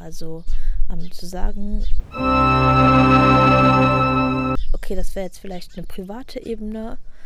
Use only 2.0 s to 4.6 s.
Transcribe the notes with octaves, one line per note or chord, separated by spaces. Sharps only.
C2 C3 C4 D4 E6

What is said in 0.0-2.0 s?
Also ähm, zu sagen,